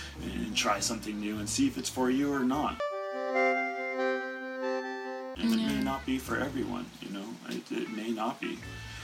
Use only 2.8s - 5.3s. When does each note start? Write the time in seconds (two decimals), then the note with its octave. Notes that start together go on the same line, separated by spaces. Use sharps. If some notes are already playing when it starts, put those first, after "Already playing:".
Already playing: D5
2.92 G4
3.13 C4
3.35 G4 F5
3.56 G4
3.77 C4
3.98 G4 G5
4.20 C4
4.41 C4
4.62 G4 A5
4.83 G4
5.04 C4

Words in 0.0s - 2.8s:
and try something new and see if it's for you or not.